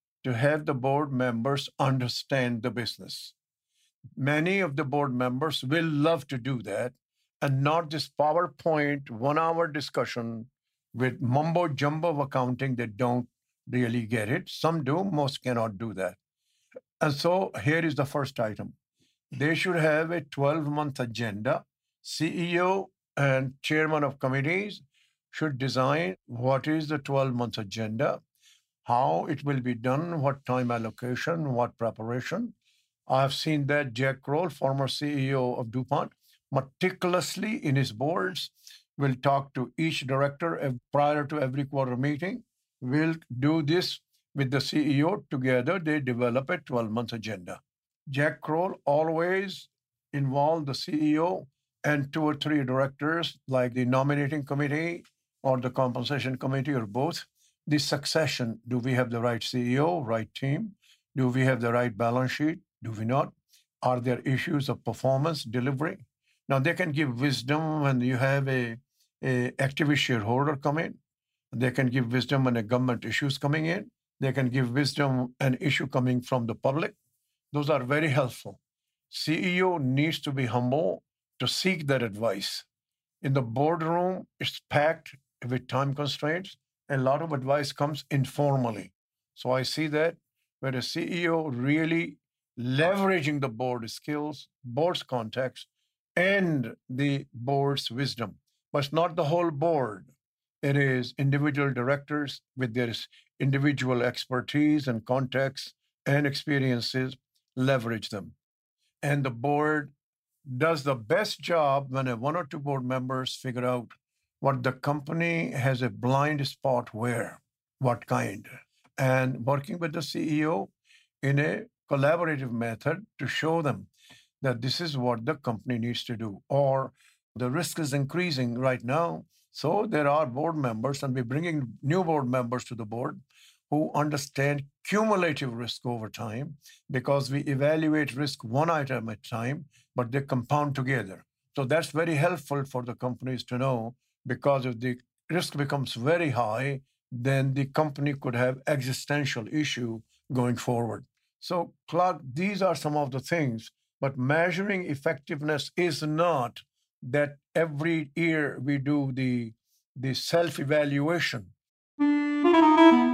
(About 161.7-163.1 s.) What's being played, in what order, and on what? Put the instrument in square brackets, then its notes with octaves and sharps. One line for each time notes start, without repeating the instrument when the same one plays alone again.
[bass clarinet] D4
F4
E4
D#4
E4
B3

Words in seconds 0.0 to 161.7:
to have the board members understand the business. Many of the board members will love to do that and not this PowerPoint one hour discussion with mumbo jumbo of accounting that don't really get it. Some do, most cannot do that. And so here is the first item. They should have a 12 month agenda. CEO and chairman of committees should design what is the 12 month agenda, how it will be done, what time allocation, what preparation. I've seen that Jack Krol, former CEO of DuPont, meticulously in his boards will talk to each director prior to every quarter meeting. We'll do this with the CEO together. They develop a 12 month agenda. Jack Krol always involved the CEO and two or three directors, like the nominating committee or the compensation committee or both. The succession do we have the right CEO, right team? Do we have the right balance sheet? Do we not? Are there issues of performance, delivery? Now, they can give wisdom when you have a a activist shareholder come in. They can give wisdom when a government issues coming in. They can give wisdom an issue coming from the public. Those are very helpful. CEO needs to be humble to seek that advice. In the boardroom, it's packed with time constraints, a lot of advice comes informally. So I see that where a CEO really leveraging the board skills, board's context, and the board's wisdom. But it's not the whole board. It is individual directors with their individual expertise and context and experiences, leverage them. And the board does the best job when a one or two board members figure out what the company has a blind spot where, what kind, and working with the CEO in a collaborative method to show them that this is what the company needs to do, or the risk is increasing right now. So there are board members, and we're bringing new board members to the board who understand cumulative risk over time because we evaluate risk one item at a time, but they compound together. So that's very helpful for the companies to know because if the risk becomes very high, then the company could have existential issue going forward. So, Clarke, these are some of the things, but measuring effectiveness is not that every year we do the, the self evaluation.